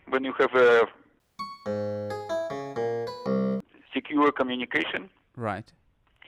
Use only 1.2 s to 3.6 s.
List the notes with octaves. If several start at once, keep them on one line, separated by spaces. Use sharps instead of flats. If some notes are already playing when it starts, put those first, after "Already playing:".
C#6
G#2
G#4
E4
C#3
A#2
B4
C2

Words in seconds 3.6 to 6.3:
secure communication. Right.